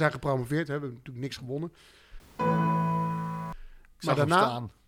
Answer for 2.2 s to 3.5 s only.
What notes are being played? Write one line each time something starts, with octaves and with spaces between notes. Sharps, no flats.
A2 E3 B4